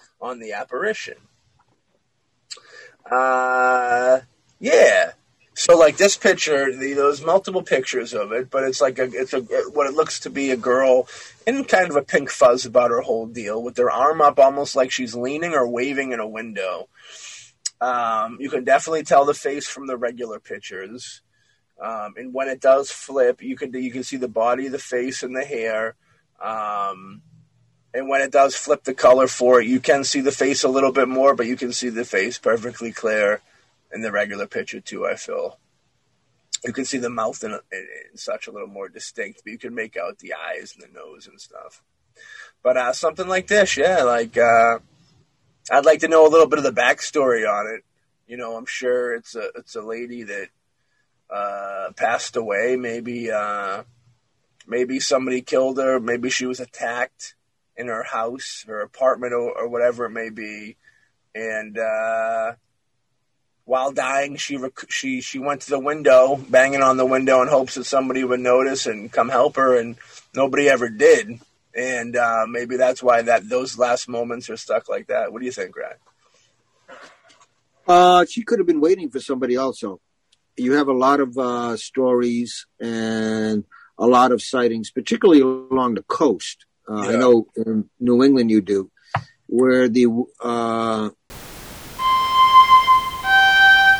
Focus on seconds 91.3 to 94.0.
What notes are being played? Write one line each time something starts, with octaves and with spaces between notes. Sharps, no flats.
C6
G5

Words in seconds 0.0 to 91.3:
on the apparition. Uh, yeah. So like this picture, the, those multiple pictures of it, but it's like a, it's a what it looks to be a girl in kind of a pink fuzz about her whole deal, with her arm up almost like she's leaning or waving in a window. Um, you can definitely tell the face from the regular pictures, um, and when it does flip, you can you can see the body, the face, and the hair. Um, and when it does flip the color for it, you can see the face a little bit more, but you can see the face perfectly clear in the regular picture too. I feel you can see the mouth in, such a little more distinct, but you can make out the eyes and the nose and stuff. But uh, something like this, yeah, like uh, I'd like to know a little bit of the backstory on it. You know, I'm sure it's a it's a lady that uh, passed away. Maybe uh, maybe somebody killed her. Maybe she was attacked in her house, her apartment, or, or whatever it may be, and uh, while dying, she rec- she she went to the window, banging on the window in hopes that somebody would notice and come help her, and nobody ever did. And uh, maybe that's why that those last moments are stuck like that. What do you think, Greg? Uh, she could have been waiting for somebody also. You have a lot of uh, stories and a lot of sightings, particularly along the coast. Uh, yeah. I know in New England you do, where the uh,